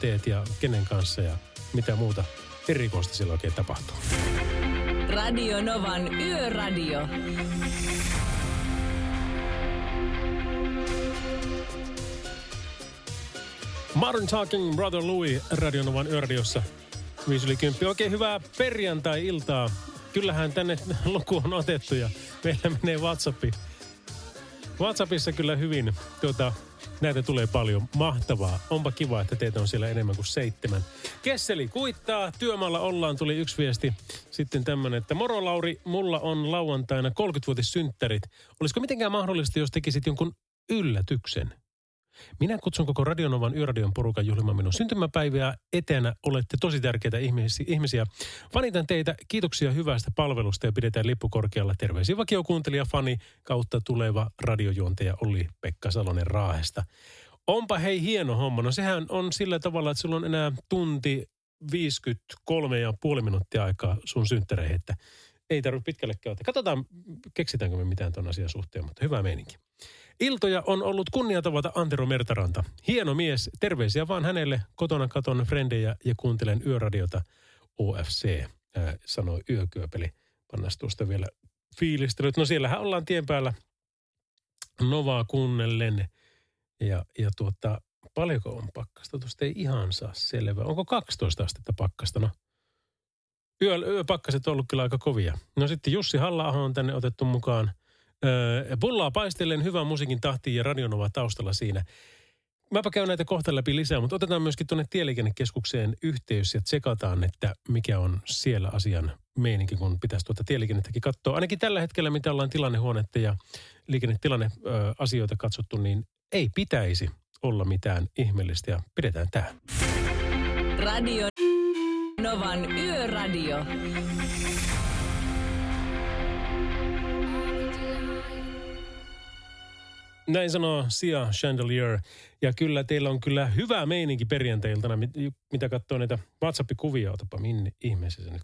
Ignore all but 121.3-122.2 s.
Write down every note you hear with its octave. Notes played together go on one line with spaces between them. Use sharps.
F4
E4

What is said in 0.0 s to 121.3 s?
teet ja kenen kanssa ja mitä muuta erikoista siellä oikein tapahtuu. Radio Novan Yöradio. Modern Talking Brother Louis Radionovan yöradiossa. 5 yli 10. Oikein hyvää perjantai-iltaa. Kyllähän tänne luku on otettu ja meillä menee WhatsAppi. WhatsAppissa kyllä hyvin. Tuota, näitä tulee paljon. Mahtavaa. Onpa kiva, että teitä on siellä enemmän kuin seitsemän. Kesseli kuittaa. Työmaalla ollaan. Tuli yksi viesti. Sitten tämmönen, että moro Lauri, mulla on lauantaina 30-vuotissynttärit. Olisiko mitenkään mahdollista, jos tekisit jonkun yllätyksen? Minä kutsun koko Radionovan Yöradion porukan juhlimaan minun syntymäpäiviä etänä. Olette tosi tärkeitä ihmisi- ihmisiä. Vanitan teitä. Kiitoksia hyvästä palvelusta ja pidetään lippu korkealla. Terveisiä vakiokuuntelija, fani kautta tuleva radiojuontaja Olli Pekka Salonen Raahesta. Onpa hei hieno homma. No sehän on sillä tavalla, että sulla on enää tunti 53 ja puoli minuuttia aikaa sun synttäreihin, että ei tarvitse pitkälle käyttää. Katsotaan, keksitäänkö me mitään ton asian suhteen, mutta hyvä meininki. Iltoja on ollut kunnia tavata Antero Mertaranta. Hieno mies, terveisiä vaan hänelle. Kotona katon frendejä ja kuuntelen yöradiota OFC, ää, sanoi yökyöpeli. Pannas tuosta vielä fiilistelyt. No siellähän ollaan tien päällä Novaa kuunnellen. Ja, ja tuota, paljonko on pakkasta? Tuosta ei ihan saa selvää. Onko 12 astetta pakkasta? No, yö, yöpakkaset on ollut kyllä aika kovia. No sitten Jussi halla on tänne otettu mukaan. Öö, pullaa paistellen, hyvän musiikin tahtiin ja radionova taustalla siinä. Mäpä käyn näitä kohta läpi lisää, mutta otetaan myöskin tuonne Tieliikennekeskukseen yhteys ja tsekataan, että mikä on siellä asian meininki, kun pitäisi tuota tieliikennettäkin katsoa. Ainakin tällä hetkellä, mitä ollaan tilannehuonetta ja liikennetilanneasioita katsottu, niin ei pitäisi olla mitään ihmeellistä ja pidetään tämä. Radio